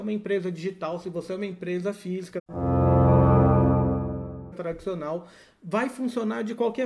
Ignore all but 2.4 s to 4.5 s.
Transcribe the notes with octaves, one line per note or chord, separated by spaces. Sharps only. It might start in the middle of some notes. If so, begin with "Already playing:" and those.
C2 F2